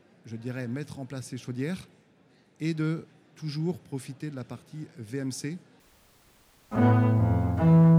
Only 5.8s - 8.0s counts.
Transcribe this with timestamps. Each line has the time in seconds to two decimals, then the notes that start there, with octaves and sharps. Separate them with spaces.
6.71 A2 B3
7.17 F2
7.57 E3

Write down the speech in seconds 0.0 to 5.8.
je dirais, mettre en place ces chaudières et de toujours profiter de la partie VMC